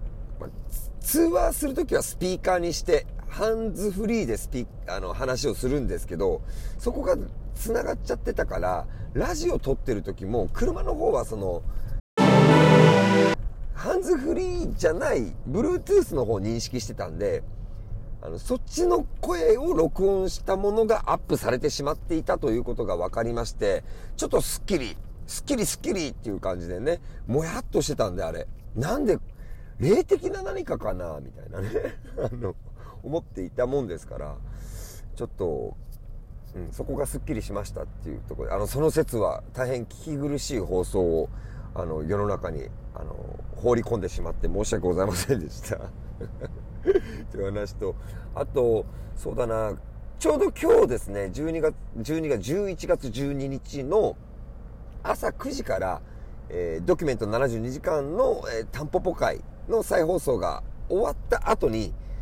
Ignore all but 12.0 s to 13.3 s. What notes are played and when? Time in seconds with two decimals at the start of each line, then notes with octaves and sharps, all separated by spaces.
12.17 E2 C3 D#3 G3 A4
12.51 B4
12.83 A2 E3 G3